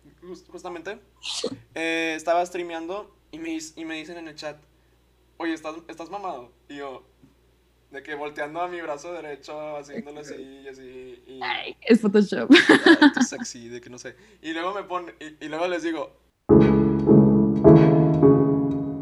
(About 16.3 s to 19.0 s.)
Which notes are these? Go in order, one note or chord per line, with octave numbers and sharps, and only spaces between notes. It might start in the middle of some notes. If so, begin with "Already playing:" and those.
C#2 C#3 E3 A3
C#2 C#3 E3 A3
D#2 C#3 E3 A3 E4
C#3